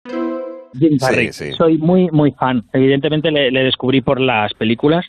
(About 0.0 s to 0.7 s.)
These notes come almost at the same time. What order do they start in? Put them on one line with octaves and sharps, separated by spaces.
B3 C5 E4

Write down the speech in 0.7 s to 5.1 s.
sí, Jim Carrey. Sí, sí. Soy muy, muy fan. Evidentemente le, le descubrí por las películas.